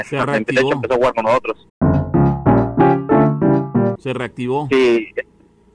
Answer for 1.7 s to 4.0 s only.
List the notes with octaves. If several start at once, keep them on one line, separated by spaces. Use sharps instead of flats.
G1 F2 C#3
C#2 C#3 F3
A#1 A#2 G3 C#4
C#3 F3 C#4 G4
D3 A3 C#4 F4 A4
C#3 E3 G3
A#2 G3